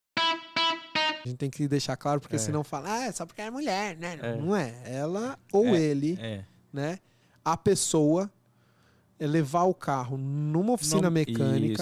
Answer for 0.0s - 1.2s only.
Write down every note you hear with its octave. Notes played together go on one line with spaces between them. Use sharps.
E4
E4
D#4